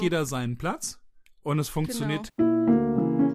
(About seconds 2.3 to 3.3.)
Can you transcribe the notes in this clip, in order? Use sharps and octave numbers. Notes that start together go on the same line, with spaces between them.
A#2 E4
D2 A#3
C#3 E3
C#4